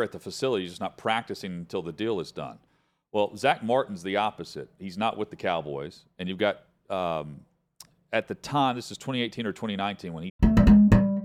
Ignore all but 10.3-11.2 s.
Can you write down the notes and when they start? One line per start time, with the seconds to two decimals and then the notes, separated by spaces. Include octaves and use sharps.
10.43 A3
10.57 G3
10.67 G#3
10.92 G3